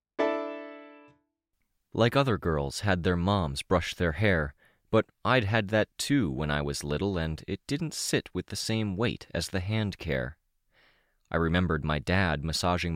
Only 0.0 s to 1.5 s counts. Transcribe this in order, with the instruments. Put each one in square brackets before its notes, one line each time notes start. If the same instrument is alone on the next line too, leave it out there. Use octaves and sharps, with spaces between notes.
[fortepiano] D4 E4 A4 E5 A5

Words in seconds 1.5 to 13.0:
Like other girls had their moms brush their hair, but I'd had that too when I was little, and it didn't sit with the same weight as the hand care. I remembered my dad massaging